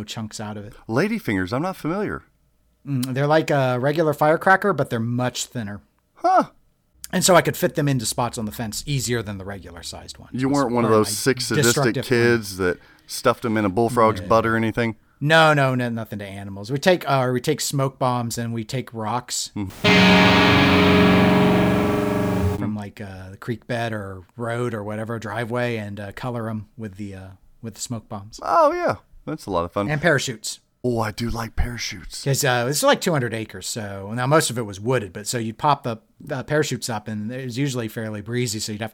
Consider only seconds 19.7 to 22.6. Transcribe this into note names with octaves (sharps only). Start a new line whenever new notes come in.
F#2 G#3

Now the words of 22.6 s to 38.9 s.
from like uh, the creek bed or road or whatever driveway and uh, color them with the uh, with the smoke bombs Oh yeah, that's a lot of fun. and parachutes. oh, I do like parachutes. Because uh, it's like 200 acres, so now most of it was wooded, but so you'd pop the, the parachutes up, and it was usually fairly breezy, so you'd have